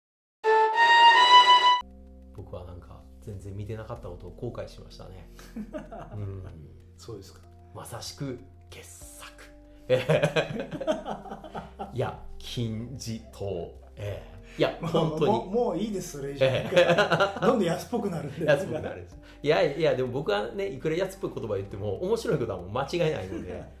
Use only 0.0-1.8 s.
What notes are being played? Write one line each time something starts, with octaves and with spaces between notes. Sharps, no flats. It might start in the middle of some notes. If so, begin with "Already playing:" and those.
A4
A#5
B5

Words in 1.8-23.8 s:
僕はなんか全然見てなかったことを後悔しましたね。うん。そうですか。まさしく傑作。えーいや、金字塔。えーいや、本当に。もうもういいです、それ以上。えどんどん安っぽくなるんで。安っぽくなる。んですいやいやでも僕はねいくら安っぽい言葉言っても面白いことはもう間違いないので、